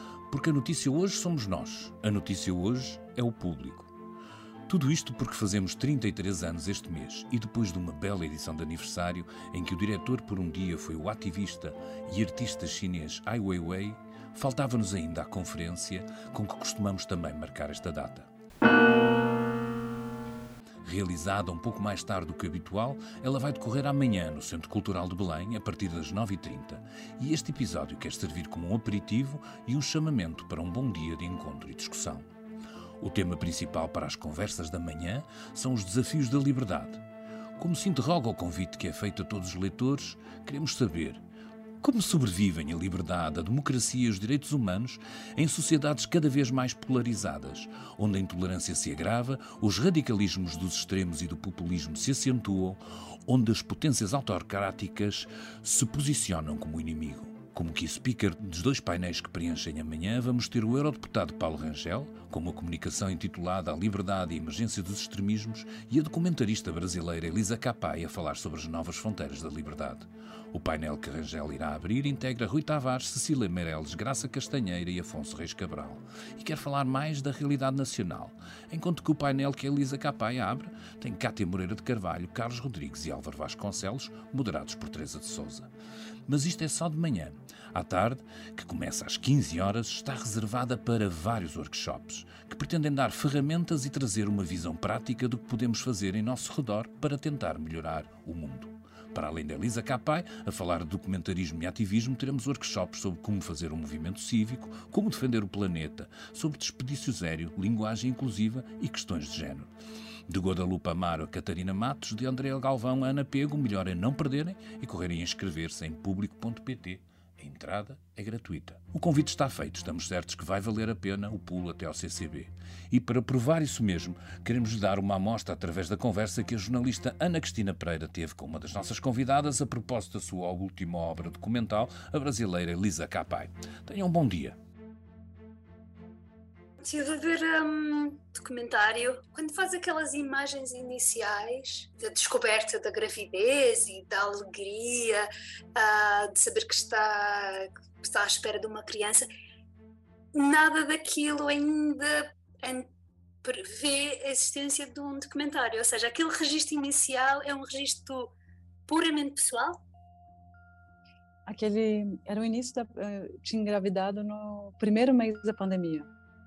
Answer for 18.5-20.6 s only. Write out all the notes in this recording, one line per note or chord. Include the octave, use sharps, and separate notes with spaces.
B2 A#3 F#6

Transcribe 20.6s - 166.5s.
Realizada um pouco mais tarde do que habitual, ela vai decorrer amanhã no Centro Cultural de Belém, a partir das 9h30. E este episódio quer servir como um aperitivo e um chamamento para um bom dia de encontro e discussão. O tema principal para as conversas da manhã são os desafios da liberdade. Como se interroga o convite que é feito a todos os leitores, queremos saber como sobrevivem a liberdade, a democracia e os direitos humanos em sociedades cada vez mais polarizadas, onde a intolerância se agrava, os radicalismos dos extremos e do populismo se acentuam, onde as potências autocráticas se posicionam como inimigo. Como key speaker dos dois painéis que preenchem amanhã, vamos ter o eurodeputado Paulo Rangel, com uma comunicação intitulada A Liberdade e Emergência dos Extremismos, e a documentarista brasileira Elisa Capai a falar sobre as novas fronteiras da liberdade. O painel que Rangel irá abrir integra Rui Tavares, Cecília Meirelles, Graça Castanheira e Afonso Reis Cabral, e quer falar mais da realidade nacional, enquanto que o painel que a Elisa Capai abre tem Cátia Moreira de Carvalho, Carlos Rodrigues e Álvaro Vasconcelos, moderados por Teresa de Souza. Mas isto é só de manhã. À tarde, que começa às 15 horas, está reservada para vários workshops que pretendem dar ferramentas e trazer uma visão prática do que podemos fazer em nosso redor para tentar melhorar o mundo. Para além da Elisa Capai, a falar de documentarismo e ativismo, teremos workshops sobre como fazer um movimento cívico, como defender o planeta, sobre despedício zero, linguagem inclusiva e questões de género. De Guadalupe Amaro Catarina Matos, de André Galvão a Ana Pego, melhor é não perderem e correrem a inscrever-se em público.pt. A entrada é gratuita. O convite está feito, estamos certos que vai valer a pena o pulo até ao CCB. E para provar isso mesmo, queremos dar uma amostra através da conversa que a jornalista Ana Cristina Pereira teve com uma das nossas convidadas a propósito da sua última obra documental, a brasileira Elisa Capai. Tenham um bom dia. Estive a ver um documentário quando faz aquelas imagens iniciais da descoberta da gravidez e da alegria uh, de saber que está, que está à espera de uma criança. Nada daquilo ainda prevê a existência de um documentário, ou seja, aquele registro inicial é um registro puramente pessoal? Aquele era o início da uh, tinha engravidado no primeiro mês da pandemia.